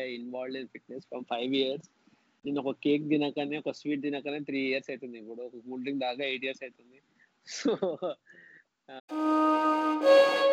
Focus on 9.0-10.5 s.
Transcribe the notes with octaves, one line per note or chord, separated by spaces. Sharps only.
D#4
C#5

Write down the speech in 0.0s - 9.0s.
involve in fitness from five years. నేను ఒక కేక్ తినకనే ఒక స్వీట్ తినకనే త్రీ ఇయర్స్ అవుతుంది ఇప్పుడు ఒక కూల్ డ్రింక్ దాకా ఎయిట్ ఇయర్స్ అవుతుంది సో